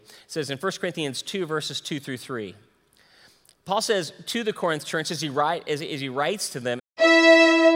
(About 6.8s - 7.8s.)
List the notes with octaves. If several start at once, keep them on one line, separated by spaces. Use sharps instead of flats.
E4 E5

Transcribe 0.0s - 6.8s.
It says in 1 Corinthians 2, verses 2 through 3. Paul says to the Corinth church as he, write, as, as he writes to them